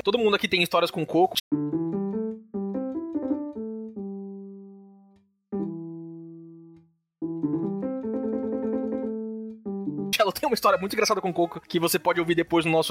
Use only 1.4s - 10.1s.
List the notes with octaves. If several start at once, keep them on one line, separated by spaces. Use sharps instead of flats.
D3
E3
G3
A3
G3
C4
E4
D4
C4
D4
A3
G3
G3
E3
E3
D3
E3
G3
C4
A3
C4
A3
C4
A3
C4
A3
C4
A3
C4
A3
G3
D3
G3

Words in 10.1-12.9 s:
Ela tem uma história muito engraçada com Coco, que você pode ouvir depois no nosso